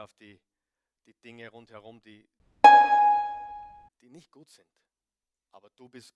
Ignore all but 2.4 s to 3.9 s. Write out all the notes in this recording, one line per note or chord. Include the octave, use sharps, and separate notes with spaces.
G#5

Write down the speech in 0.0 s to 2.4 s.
auf die, die Dinge rundherum, die,